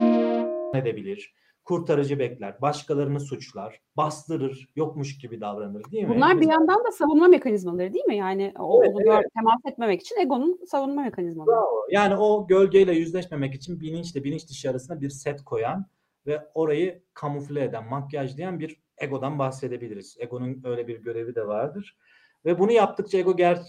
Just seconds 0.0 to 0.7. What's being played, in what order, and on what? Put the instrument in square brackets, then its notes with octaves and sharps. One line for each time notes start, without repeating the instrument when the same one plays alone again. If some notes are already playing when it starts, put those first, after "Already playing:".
Already playing: [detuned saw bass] A#3 [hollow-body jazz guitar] D#4 F4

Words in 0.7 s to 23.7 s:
edebilir, kurtarıcı bekler, başkalarını suçlar, bastırır, yokmuş gibi davranır değil mi? Bunlar bir yandan da savunma mekanizmaları değil mi? Yani o evet, evet. temas etmemek için egonun savunma mekanizmaları. Bravo. Yani o gölgeyle yüzleşmemek için bilinçle bilinç dışı arasında bir set koyan ve orayı kamufle eden, makyajlayan bir egodan bahsedebiliriz. Egonun öyle bir görevi de vardır. Ve bunu yaptıkça ego ger,